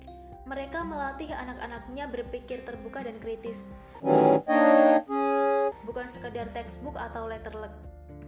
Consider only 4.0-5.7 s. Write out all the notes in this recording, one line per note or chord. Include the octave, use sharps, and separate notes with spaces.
A2 D#3 E3 F#3 G3 C#4
A#3 D4 D#4 C#5 D#5 G5
C#4 G#4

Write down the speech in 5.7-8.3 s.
bukan sekedar textbook atau letterlek.